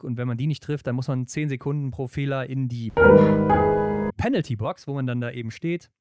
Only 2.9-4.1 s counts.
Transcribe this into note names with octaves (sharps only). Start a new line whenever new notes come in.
A#4
G#2 D#3 G3 B4
G#4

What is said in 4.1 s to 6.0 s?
Penalty-Box, wo man dann da eben steht.